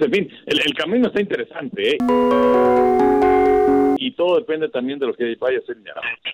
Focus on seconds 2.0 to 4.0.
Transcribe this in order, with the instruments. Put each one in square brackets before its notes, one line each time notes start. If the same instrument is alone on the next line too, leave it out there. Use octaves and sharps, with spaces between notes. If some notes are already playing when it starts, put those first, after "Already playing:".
Already playing: [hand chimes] B3
G#4 B4 B5
B3 C#5 C#6
B4 B5
B3 F#4 F#5
F#4 F#5
F#4 G#4 F#5
C#4 G#4 G#5
F#4 G#4 F#5
G#4
C#4